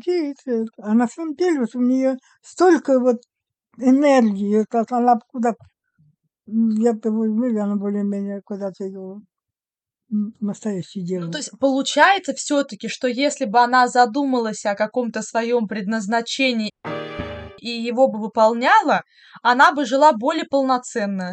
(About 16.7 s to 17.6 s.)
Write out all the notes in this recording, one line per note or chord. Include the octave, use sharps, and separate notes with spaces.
A#2 D#3 G4 G#4 D5
D#2 G#2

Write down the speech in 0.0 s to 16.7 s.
ей это. А на самом деле вот у нее столько вот энергии, вот она куда я возьму, она более-менее куда-то ее настоящее Ну, то есть получается все-таки, что если бы она задумалась о каком-то своем предназначении